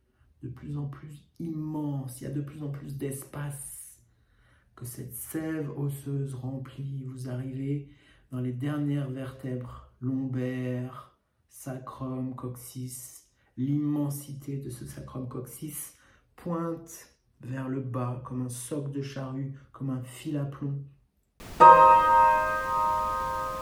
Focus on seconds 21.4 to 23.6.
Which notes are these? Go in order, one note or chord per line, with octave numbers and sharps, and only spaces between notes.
C5 D#5 A#5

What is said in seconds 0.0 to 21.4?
de plus en plus immenses. Il y a de plus en plus d'espace que cette sève osseuse remplit. Vous arrivez dans les dernières vertèbres lombaire, sacrum, coccyx, l'immensité de ce sacrum coccyx pointe vers le bas comme un soc de charrue, comme un fil à plomb.